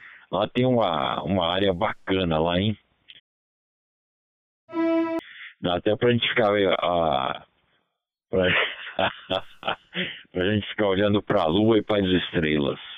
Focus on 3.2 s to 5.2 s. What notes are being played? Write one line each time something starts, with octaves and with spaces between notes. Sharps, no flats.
E4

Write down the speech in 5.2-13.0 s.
Até pra gente ficar. Uh, pra, pra gente ficar olhando pra lua e para as estrelas